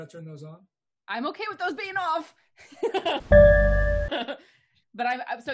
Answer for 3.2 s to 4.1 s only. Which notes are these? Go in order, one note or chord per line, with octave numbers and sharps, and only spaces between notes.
G1 E2 G2 D5 G#6 A6